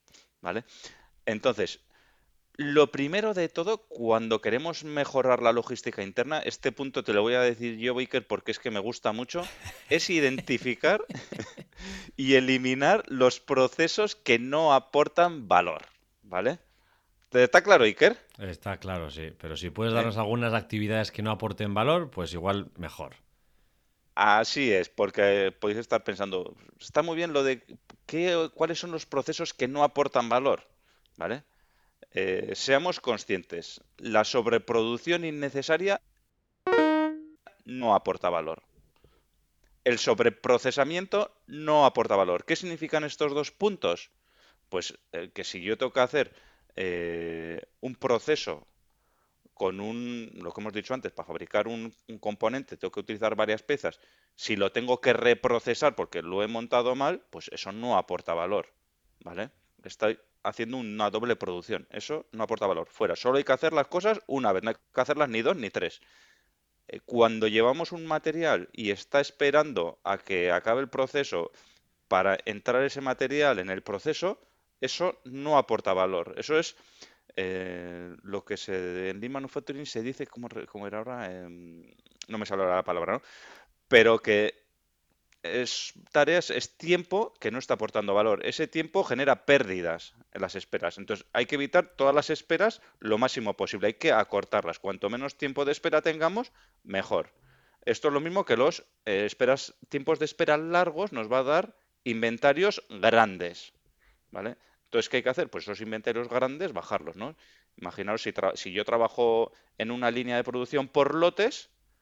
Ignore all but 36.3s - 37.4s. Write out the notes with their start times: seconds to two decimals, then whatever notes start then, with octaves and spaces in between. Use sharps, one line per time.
36.67 F#4
36.72 A#4
36.78 D#4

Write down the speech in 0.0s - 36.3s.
¿vale? Entonces, lo primero de todo, cuando queremos mejorar la logística interna, este punto te lo voy a decir yo, Baker, porque es que me gusta mucho, es identificar y eliminar los procesos que no aportan valor, ¿vale? ¿Te está claro, Iker? Está claro, sí. Pero si puedes darnos algunas actividades que no aporten valor, pues igual mejor. Así es, porque podéis estar pensando, está muy bien lo de qué, cuáles son los procesos que no aportan valor, ¿vale? Eh, seamos conscientes, la sobreproducción innecesaria